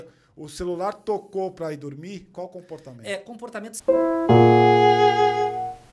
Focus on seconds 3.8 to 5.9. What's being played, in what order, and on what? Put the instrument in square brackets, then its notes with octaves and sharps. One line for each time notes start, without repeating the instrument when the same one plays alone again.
[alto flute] E4 [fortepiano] C5
[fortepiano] A#2 [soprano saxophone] G#4 [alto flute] F#5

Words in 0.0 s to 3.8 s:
Te- O celular tocou para ir dormir? Qual o comportamento? É, comportamentos